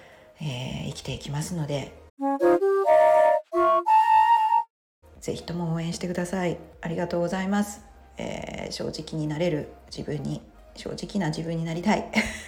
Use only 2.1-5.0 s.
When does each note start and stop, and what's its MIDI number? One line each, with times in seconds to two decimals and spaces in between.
2.19 2.35 61
2.41 2.54 63
2.41 2.54 65
2.41 2.54 72
2.41 2.54 73
2.60 2.81 67
2.85 3.35 74
2.85 3.35 75
2.85 3.35 77
2.85 3.35 82
3.54 3.78 65
3.54 3.78 76
3.54 3.78 85
3.86 4.58 81
3.86 4.58 82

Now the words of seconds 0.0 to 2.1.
えー、生きていきますので